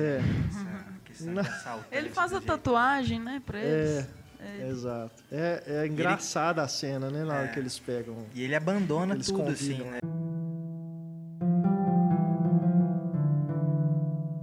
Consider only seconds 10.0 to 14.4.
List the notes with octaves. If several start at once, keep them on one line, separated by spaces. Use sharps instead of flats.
E3
F3
G3
F3
E3
F3
F3
E3
D3
E3